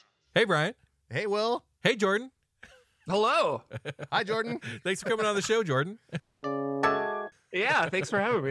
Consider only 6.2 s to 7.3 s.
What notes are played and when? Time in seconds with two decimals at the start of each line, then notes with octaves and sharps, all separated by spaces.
6.44 C#3 D5
6.83 G#3 F#4 A4 E5 A5 D6 G#6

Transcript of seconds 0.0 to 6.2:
Hey, Brian. Hey, Will. Hey, Jordan. Hello. Hi, Jordan. Thanks for coming on the show, Jordan.